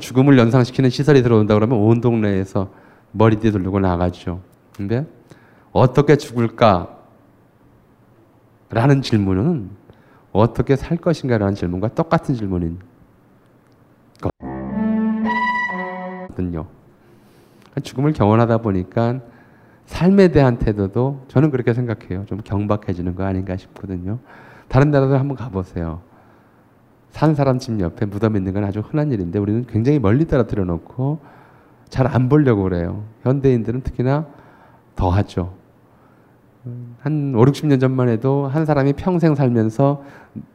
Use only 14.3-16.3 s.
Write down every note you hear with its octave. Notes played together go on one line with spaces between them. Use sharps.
C2
A3
B5
F#3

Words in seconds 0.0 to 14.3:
죽음을 연상시키는 시설이 들어온다 그러면 온 동네에서 머리띠 들고 나가죠. 근데 어떻게 죽을까? 라는 질문은 어떻게 살 것인가 라는 질문과 똑같은 질문이거든요.